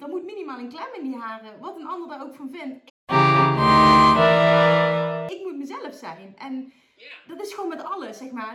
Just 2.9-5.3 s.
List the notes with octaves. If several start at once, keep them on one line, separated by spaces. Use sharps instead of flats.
C#3 E3 G4 A#5
D2 D#3 D#4 G4 C6
E3 A#4 B4 D5 E5